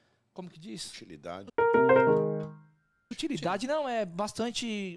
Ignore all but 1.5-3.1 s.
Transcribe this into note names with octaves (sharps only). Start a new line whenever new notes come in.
A#4
C3 A#4
C5
A#4
D#3 G#3